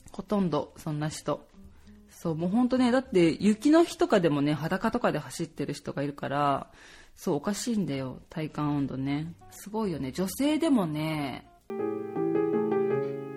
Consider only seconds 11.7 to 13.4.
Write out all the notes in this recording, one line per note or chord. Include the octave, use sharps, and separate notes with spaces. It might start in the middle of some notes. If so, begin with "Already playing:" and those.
Already playing: A3 G4
A2 G#4
E3 G4
G#4
A3 G#4
G4
C#3 G#4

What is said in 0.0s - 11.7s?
ほとんどそんな人。そう、もうほんとね、だって雪の日とかでもね、裸とかで走ってる人がいるから、そう、おかしいんだよ、体感温度ね。すごいよね。女性でもね、